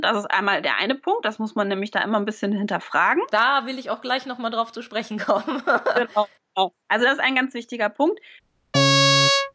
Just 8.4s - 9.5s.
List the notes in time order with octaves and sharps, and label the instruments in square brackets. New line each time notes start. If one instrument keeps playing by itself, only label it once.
[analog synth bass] C#3 [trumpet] C#5